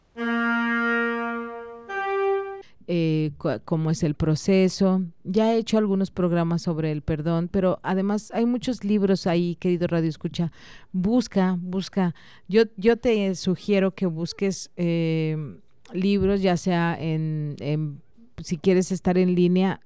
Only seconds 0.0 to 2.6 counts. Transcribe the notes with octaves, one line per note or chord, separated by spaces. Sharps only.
A#3
G4